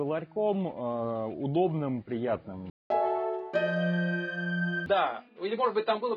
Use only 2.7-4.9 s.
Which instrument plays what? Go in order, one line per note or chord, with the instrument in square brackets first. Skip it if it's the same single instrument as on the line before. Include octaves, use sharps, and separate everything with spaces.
[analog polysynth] F#4 A4 [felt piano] E5 G#5
[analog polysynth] F3 G6 [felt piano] D5 D#5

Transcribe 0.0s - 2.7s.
ларьком, э, удобным, приятным.